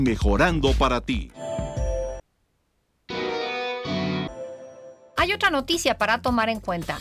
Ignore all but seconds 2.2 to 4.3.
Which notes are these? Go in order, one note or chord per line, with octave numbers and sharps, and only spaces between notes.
A#3 B3 D#4 F#4 G4
A#4
B3
F#2 D3 B3 F#4 E5